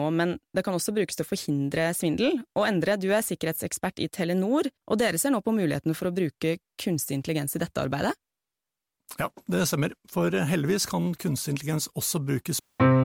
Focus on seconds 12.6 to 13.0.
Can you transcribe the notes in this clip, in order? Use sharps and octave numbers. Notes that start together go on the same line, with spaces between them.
C3 C4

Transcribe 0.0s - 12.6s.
nå, men det kan også brukes til å forhindre svindel. Og Endre, du er sikkerhetsekspert i Telenor, og dere ser nå på mulighetene for å bruke kunstig intelligens i dette arbeidet? Ja, det stemmer. For heldigvis kan kunstig intelligens også brukes